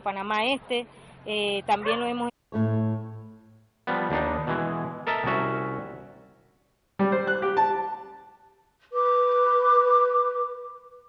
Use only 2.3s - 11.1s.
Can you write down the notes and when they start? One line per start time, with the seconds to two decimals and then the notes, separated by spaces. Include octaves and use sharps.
2.52 A2 A3 C#5
3.87 F3 G3 B3
4.10 D#2 D4 D#4
4.47 B2 E3 G#3
5.07 A4 A#4 D#5 E5 A5 A#5
5.25 C2 C#4 F#4 E5
6.99 G3
7.12 C5
7.27 F#6
7.42 G4
7.57 A5
8.93 B4 D6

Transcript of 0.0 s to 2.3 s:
Panamá Este, eh, también lo hemos